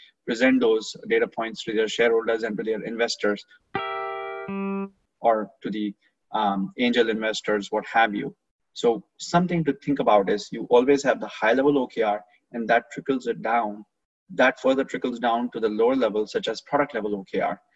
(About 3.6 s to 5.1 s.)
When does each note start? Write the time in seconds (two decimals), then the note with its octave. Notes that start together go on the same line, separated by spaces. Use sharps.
3.75 G4 A#4 E5
4.48 G3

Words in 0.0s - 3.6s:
present those data points to their shareholders and to their investors